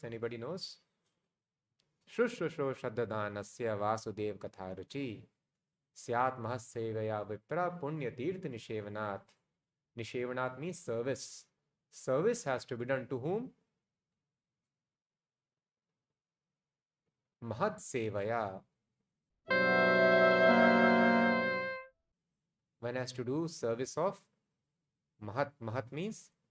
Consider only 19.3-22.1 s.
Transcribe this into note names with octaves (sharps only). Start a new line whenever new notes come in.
G2 B2 F#3 C5 E5
A#3